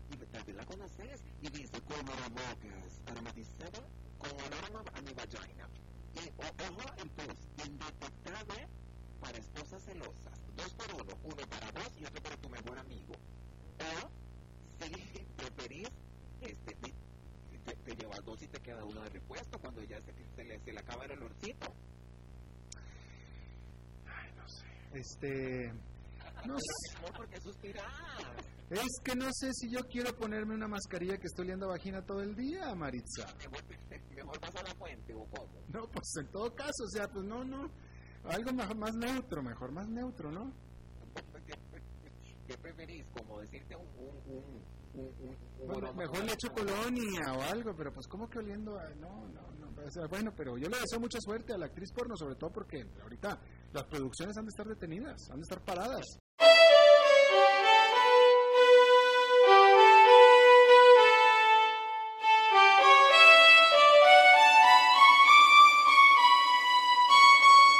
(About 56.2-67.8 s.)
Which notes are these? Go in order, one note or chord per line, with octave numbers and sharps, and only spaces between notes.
E5
D5
C#5
G4
A4
B4
B4
G4
A4
B4
B4
A4
A4
G4
C#5
E5
D5
F#5
A5
B5
C#6
D6
C#6
B5
C#6
C#6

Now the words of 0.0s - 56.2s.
Y tal vez la conoces. Y dice, como bocas aromatizada con aroma a mi vagina. Y ojo el post, indetectable para esposas celosas. Dos por uno, uno para vos y otro para tu mejor amigo. O si preferís, este, te, te llevas dos y te queda uno de repuesto cuando ya se, se le, se le acaba el olorcito. Ay, no sé. Este. No sé. Porque. Es que no sé si yo quiero ponerme una mascarilla que estoy oliendo vagina todo el día, Maritza. Mejor, mejor vas a la fuente o cómo. No, pues en todo caso, o sea, pues no, no. Algo más, más neutro, mejor, más neutro, ¿no? ¿Qué preferís? Como decirte un... un, un, un, un- un Bueno, aroma mejor le echo como- colonia o algo, pero pues ¿cómo que oliendo a... No, no, no. bueno, pero yo le deseo mucha suerte a la actriz porno, sobre todo porque ahorita las producciones han de estar detenidas, han de estar paradas.